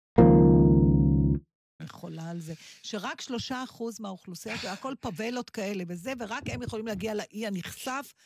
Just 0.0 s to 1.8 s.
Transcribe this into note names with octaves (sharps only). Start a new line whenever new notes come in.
C#2 D#3 F3 A#3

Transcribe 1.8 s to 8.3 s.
אני חולה על זה, שרק שלושה אחוז מהאוכלוסייה, זה הכל פאבלות כאלה וזה, ורק הם יכולים להגיע לאי הנכסף.